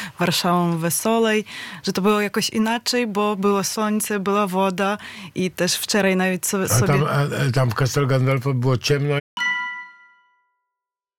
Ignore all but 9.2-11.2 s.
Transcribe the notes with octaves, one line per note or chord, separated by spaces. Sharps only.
B5 F6 B6